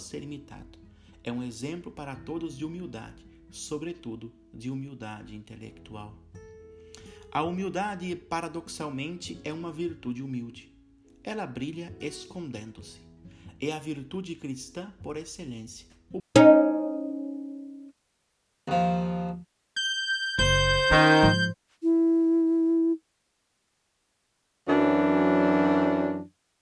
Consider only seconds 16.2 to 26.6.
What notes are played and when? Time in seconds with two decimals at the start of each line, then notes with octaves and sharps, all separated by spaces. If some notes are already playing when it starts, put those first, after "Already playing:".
16.36 C#4 D#4
18.68 D#2 F3
19.76 G6
20.39 F#1 C5 G6
20.91 D#3 C#4 F4
21.23 G#2 F3
21.83 E4
24.67 F#2 E3 F#3 D4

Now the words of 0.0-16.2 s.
ser imitado. É um exemplo para todos de humildade, sobretudo de humildade intelectual. A humildade, paradoxalmente, é uma virtude humilde. Ela brilha escondendo-se. É a virtude cristã por excelência. O